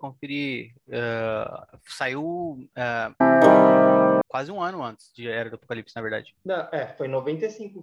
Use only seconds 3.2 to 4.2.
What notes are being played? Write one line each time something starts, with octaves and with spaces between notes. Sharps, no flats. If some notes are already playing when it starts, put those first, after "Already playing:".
Already playing: C3 E3 A3 G4
D#3 G3